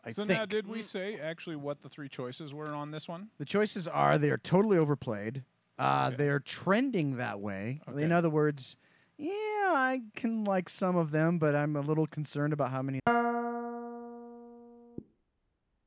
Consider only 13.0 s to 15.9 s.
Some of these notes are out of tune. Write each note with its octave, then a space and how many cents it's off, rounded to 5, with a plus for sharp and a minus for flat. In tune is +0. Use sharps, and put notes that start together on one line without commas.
A#3 +30 F5 +10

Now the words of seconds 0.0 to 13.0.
I so think. now, did we say actually what the three choices were on this one? The choices are they are totally overplayed. Uh, Okay. They're trending that way. Okay. In other words, yeah, I can like some of them, but I'm a little concerned about how many